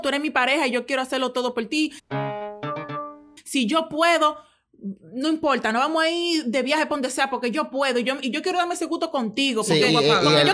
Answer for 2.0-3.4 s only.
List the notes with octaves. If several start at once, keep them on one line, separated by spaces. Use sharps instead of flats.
C#3 G#3
D3
D#3
D3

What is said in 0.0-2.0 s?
tú eres mi pareja y yo quiero hacerlo todo por ti.